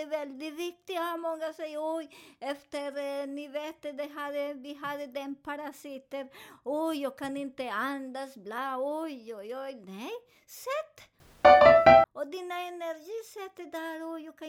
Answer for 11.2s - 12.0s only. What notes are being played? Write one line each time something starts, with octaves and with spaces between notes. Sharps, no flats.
D5 F#5
D5
E5
E5 G5